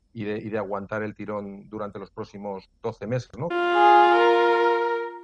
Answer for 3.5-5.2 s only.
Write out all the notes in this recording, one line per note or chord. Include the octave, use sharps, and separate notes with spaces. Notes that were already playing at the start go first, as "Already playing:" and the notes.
Already playing: F4
G#4
A#4